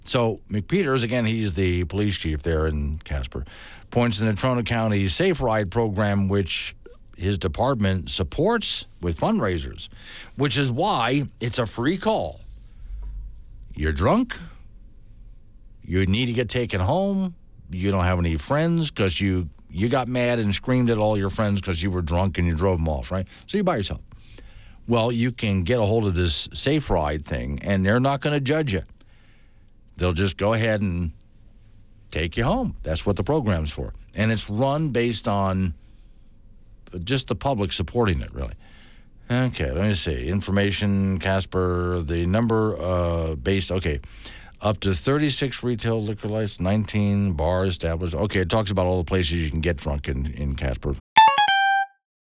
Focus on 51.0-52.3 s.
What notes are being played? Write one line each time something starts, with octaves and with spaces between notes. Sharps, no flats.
A5
C#5
G#5
G5